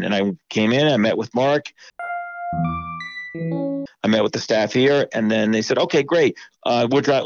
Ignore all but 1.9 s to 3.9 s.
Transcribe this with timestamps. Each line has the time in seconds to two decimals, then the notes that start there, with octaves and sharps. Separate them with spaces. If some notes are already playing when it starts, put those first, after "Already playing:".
1.99 F5
2.53 E2
2.64 D6
3.00 B6
3.35 E3
3.51 C#4